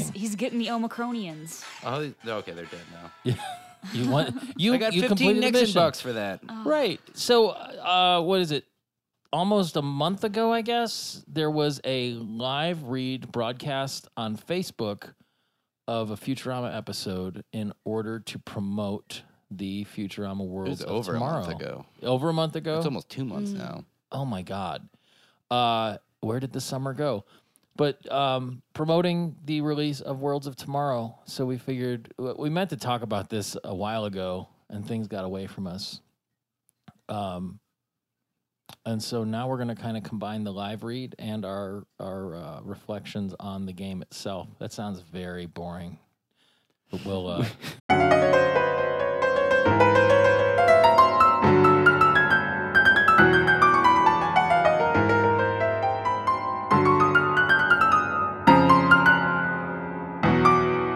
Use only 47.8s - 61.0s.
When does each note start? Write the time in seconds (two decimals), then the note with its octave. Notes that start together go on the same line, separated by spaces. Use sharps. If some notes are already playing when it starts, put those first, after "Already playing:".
47.89 F#2 D3 F#3 F#5
48.00 F5
48.11 D#5
48.22 C#5
48.33 C5
48.56 B4
48.78 C5
48.99 C#5
49.22 C5
49.36 C#5
49.51 C5
49.65 G#2 E3 A#4
49.80 B4
49.95 C5
50.10 C#5
50.24 C5
50.39 C#5
50.58 F5
50.68 E5
50.84 A#5
50.98 C6
51.20 E6
51.42 G2 D3 F#3
51.64 E6
51.86 F6
52.01 E6
52.15 G#6
52.30 G6
52.75 G6
52.85 G6
52.96 G#6
53.08 E6
53.18 E2 B2 F#3 F#6
53.33 G6
53.47 G6
53.62 D6
53.74 C#6
53.84 B5
53.96 B5
54.06 A5
54.21 G#5
54.36 F#5
54.50 F5
54.65 D#5
54.80 A#4
54.94 G#2 E3 A#4
55.09 A#4
55.24 A#4
55.39 C5
55.60 E5
55.82 G5
56.05 B5
56.27 C6
56.71 G2 D3 F#3 C6
56.85 C#6
57.00 D#6
57.15 F6
57.37 F#6
57.49 G6
57.59 F#6
57.70 F6
57.81 E6
57.92 D#6
58.47 F2 C#3 F3 A#5
58.69 C6
58.91 F6
59.06 F#6
60.23 E2 B2 F#3
60.45 D6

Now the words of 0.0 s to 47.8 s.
He's he's getting the Omicronians. Oh, okay, they're dead now. you want you I got you 15 completed the Nixon mission. bucks for that. Right. So, uh, what is it? Almost a month ago, I guess, there was a live read broadcast on Facebook of a Futurama episode in order to promote the Futurama World. It Worlds was of over a month ago. Over a month ago? It's almost two months now. oh my God. Uh, where did the summer go? But um, promoting the release of Worlds of Tomorrow. So we figured we meant to talk about this a while ago, and things got away from us. Um, and so now we're going to kind of combine the live read and our our uh, reflections on the game itself. That sounds very boring, but we'll uh,